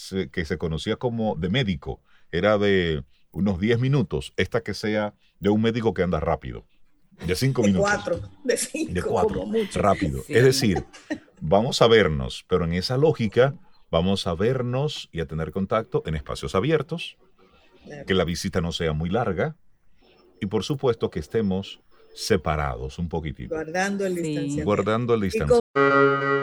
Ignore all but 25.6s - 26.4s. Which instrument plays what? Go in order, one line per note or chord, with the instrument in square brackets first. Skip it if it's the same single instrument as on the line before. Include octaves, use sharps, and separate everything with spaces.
[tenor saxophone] C#3
C#3
C#3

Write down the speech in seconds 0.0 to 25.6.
que se conocía como de médico era de unos 10 minutos, esta que sea de un médico que anda rápido, de 5 minutos. Cuatro, de 5. De 4, rápido. Es decir, vamos a vernos, pero en esa lógica vamos a vernos y a tener contacto en espacios abiertos, que la visita no sea muy larga y por supuesto que estemos separados un poquitito. Guardando el distanciamiento. Guardando el distanciamiento.